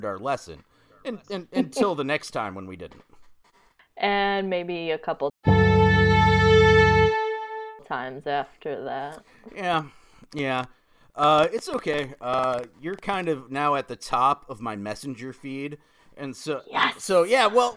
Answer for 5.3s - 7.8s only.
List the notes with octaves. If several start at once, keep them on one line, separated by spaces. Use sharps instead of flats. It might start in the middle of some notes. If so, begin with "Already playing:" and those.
D2 G2 F#3 A4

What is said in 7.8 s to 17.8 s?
times after that. Yeah, yeah. Uh, it's okay. Uh, you're kind of now at the top of my messenger feed, and so Yes. so yeah. Well,